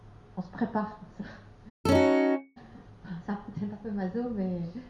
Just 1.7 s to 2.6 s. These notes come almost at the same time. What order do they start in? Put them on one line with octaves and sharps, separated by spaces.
A4 C#4 D#4 F#4